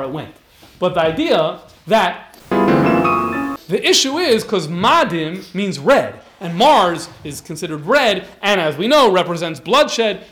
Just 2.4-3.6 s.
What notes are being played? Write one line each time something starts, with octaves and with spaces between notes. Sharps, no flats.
G3 B3 E4 F4 G#4
D3 E3 A3 C4 E4 F4
F#2 E3 A#3 E4 F4 E7
C#6 D#6 E6 D#7
C#4 A6